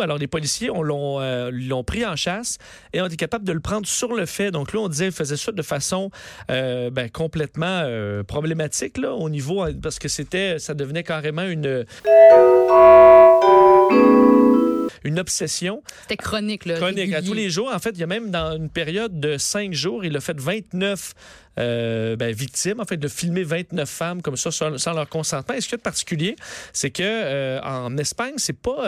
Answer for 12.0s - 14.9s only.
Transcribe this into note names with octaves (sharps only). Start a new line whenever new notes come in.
G#4 E5
F#4 B4 F#5 A#5 D#6
F#4 E5 A#5 B5 C#6
F#4 G4 D5 G5 B5
A3 B3 C#4 D#4 G#4 B4
E4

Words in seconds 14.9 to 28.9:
une obsession. C'était chronique, là. Chronique. À tous les jours, en fait, il y a même dans une période de cinq jours, il a fait 29 euh, ben, victimes, en fait, de filmer 29 femmes comme ça sans, leur consentement. Et ce qu'il y a de particulier, c'est que euh, en Espagne, c'est pas.